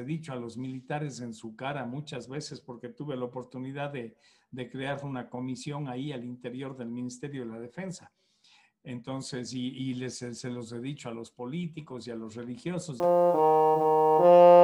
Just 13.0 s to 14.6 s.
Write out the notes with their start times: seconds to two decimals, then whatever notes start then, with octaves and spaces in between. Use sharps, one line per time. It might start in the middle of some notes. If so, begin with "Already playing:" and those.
Already playing: F3
13.34 D#3
13.77 D#3
14.19 F3